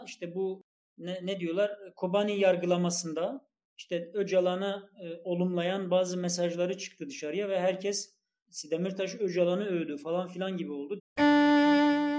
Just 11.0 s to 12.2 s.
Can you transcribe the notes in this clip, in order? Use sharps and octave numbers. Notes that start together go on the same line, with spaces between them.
D4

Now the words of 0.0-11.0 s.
İşte bu ne, ne diyorlar? Kobani yargılamasında işte Öcalan'a e, olumlayan bazı mesajları çıktı dışarıya ve herkes Demirtaş Öcalan'ı övdü falan filan gibi oldu.